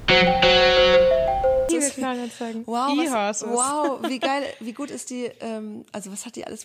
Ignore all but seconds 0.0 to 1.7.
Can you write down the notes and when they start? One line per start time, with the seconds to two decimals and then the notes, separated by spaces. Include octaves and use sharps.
0.10 F#3 C5
0.27 G5
0.43 F#3 C5
0.61 C5
0.77 C5
0.93 C5
1.11 E5
1.28 G5
1.44 C5